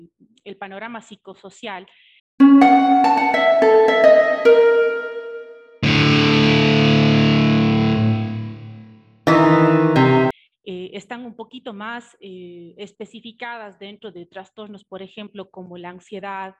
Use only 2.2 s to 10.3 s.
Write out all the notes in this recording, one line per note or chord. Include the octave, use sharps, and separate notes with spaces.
C#4
F#5
A5
F#5
E5
A4
E5
D#5
A#4
A2 D3
D#3 E3
C3